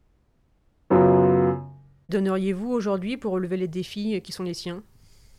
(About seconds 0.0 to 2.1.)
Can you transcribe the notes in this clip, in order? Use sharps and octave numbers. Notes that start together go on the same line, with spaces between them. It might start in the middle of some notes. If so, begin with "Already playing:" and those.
F#2 C#3 F#3 B3 F4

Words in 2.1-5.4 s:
donneriez-vous aujourd'hui pour relever les défis qui sont les siens?